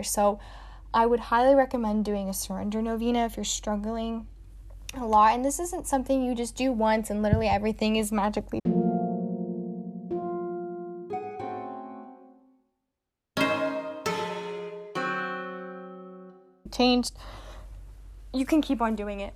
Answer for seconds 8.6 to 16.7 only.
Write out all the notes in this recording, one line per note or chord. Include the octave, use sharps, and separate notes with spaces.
F3 F#3 A3 A#3
F4
G#4 F#5
A3 C4 C#4 F#4 G5
C#4 D#4 A#4 C5 D#5
F3 G#3 G#4 A4
F#3 C4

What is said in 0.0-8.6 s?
So, I would highly recommend doing a surrender novena if you're struggling a lot and this isn't something you just do once and literally everything is magically